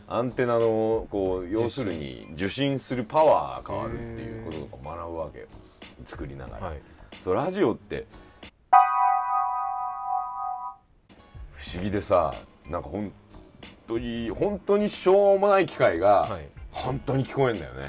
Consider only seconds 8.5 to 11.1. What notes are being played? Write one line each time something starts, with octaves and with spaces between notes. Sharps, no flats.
F#5 G5 B5 C#6 D#6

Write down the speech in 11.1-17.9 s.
不思議でさなんか本当に本当にしょうもない機械が、はい本当に聞こえんだよね。